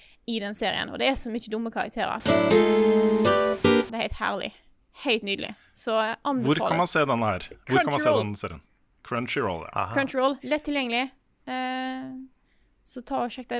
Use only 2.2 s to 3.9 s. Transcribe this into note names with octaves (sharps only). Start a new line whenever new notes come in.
A2 F#3 D4 E4
G#3 A3 D#4 F4 G#4 A4
A3 G4 B4 D5
A#3 D4 G4 A#4 B4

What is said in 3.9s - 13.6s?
Det er helt herlig. Helt nydelig. Så eh, anbefales. Hvor kan man se denne her? Hvor kan man se denne serien? Crunchyroll, ja. Crunchyroll, lett tilgjengelig. Eh, så ta og sjekk det.